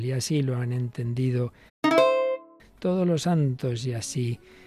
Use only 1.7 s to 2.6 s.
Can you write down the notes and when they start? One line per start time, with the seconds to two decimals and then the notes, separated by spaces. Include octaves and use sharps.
1.84 D#4
1.91 E4
1.98 C5